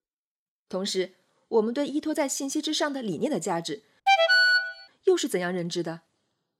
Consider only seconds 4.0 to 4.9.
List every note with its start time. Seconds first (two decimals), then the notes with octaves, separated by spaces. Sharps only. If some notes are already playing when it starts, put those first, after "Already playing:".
4.07 G5
4.18 E5
4.28 F#6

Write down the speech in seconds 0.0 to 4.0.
同时，我们对依托在信息之上的理念的价值